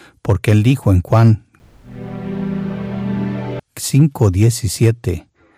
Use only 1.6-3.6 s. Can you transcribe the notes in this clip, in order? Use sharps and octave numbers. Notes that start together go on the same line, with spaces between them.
E2 B2 G3
A3
D4